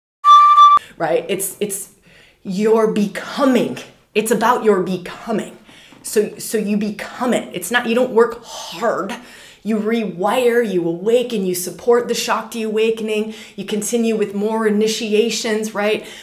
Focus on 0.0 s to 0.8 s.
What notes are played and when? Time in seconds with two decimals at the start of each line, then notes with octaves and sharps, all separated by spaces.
0.25 D6
0.56 D6